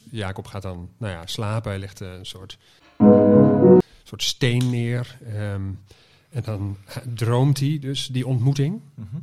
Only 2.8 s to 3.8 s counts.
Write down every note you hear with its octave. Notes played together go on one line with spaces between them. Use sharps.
G#2 G#3 B3
C#3 G#3 B3
F#3 B3 F#4